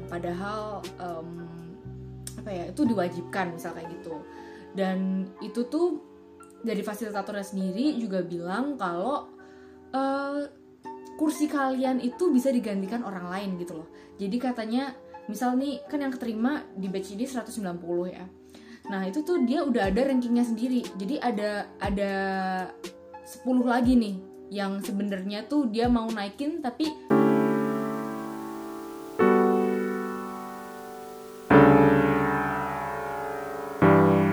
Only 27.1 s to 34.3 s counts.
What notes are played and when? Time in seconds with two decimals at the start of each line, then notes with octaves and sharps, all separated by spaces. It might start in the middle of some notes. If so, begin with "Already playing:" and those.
Already playing: D3 A3 C#4 E4 G4
29.19 G3 B3 F#4 A4
31.50 D2 C#3 G3 D4 A4
33.82 G2 E3 G3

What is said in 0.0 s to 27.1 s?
Padahal um, apa ya itu diwajibkan misal kayak gitu. Dan itu tuh dari fasilitatornya sendiri juga bilang kalau uh, kursi kalian itu bisa digantikan orang lain gitu loh. Jadi katanya misal nih kan yang keterima di batch ini 190 ya. Nah itu tuh dia udah ada rankingnya sendiri. Jadi ada ada 10 lagi nih yang sebenarnya tuh dia mau naikin tapi